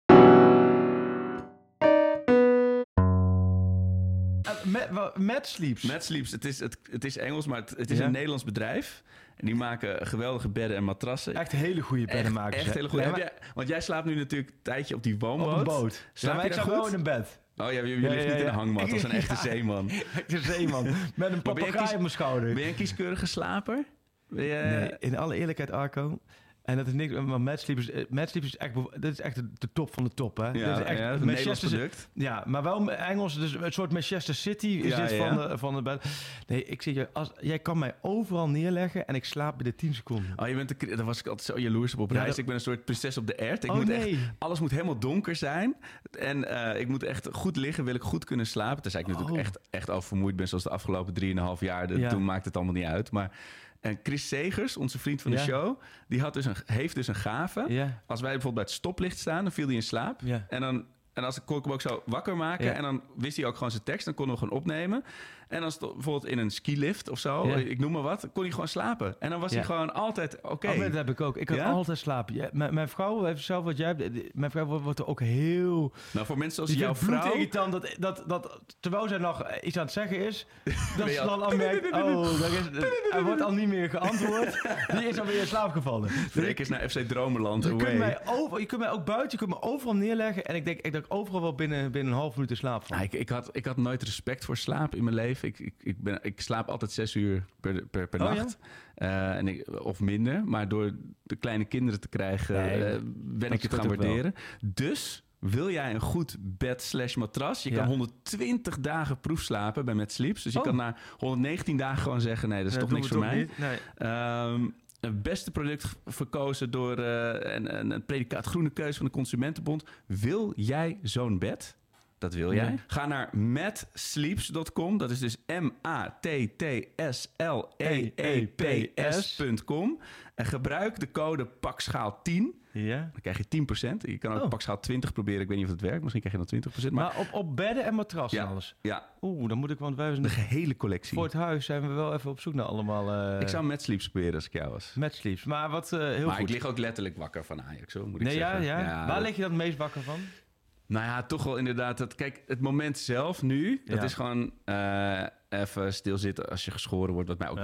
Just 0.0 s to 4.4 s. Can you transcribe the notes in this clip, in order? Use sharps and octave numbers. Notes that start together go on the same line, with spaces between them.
G2 B2 E3 F#3 G3 C#4
D#4 D5
B3
F#2